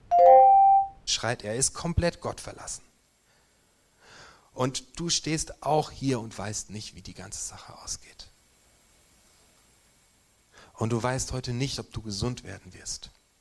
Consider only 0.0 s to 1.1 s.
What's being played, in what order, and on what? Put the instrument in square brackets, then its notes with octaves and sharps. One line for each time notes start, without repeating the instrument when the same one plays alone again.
[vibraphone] F5
C5
G5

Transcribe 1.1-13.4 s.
schreit er. Er ist komplett Gott verlassen. Und du stehst auch hier und weißt nicht, wie die ganze Sache ausgeht. Und du weißt heute nicht, ob du gesund werden wirst.